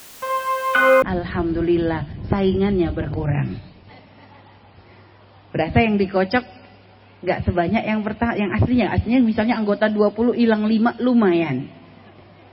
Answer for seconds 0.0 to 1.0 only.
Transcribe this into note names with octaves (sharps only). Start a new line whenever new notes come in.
C5
C4 C6 D#6 F#6